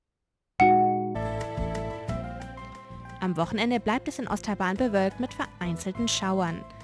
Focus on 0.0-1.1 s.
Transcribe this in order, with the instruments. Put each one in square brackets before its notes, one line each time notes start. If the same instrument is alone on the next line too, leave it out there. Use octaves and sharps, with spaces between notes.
[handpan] A#2 G#3 D#4 F#4 [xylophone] F#5